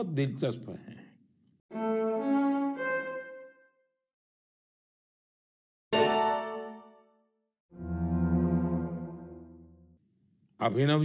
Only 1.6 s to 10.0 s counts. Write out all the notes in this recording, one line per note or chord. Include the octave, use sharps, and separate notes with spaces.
A3
C#4
C5
A3 F#4 A4 D5 A#5
E2 F3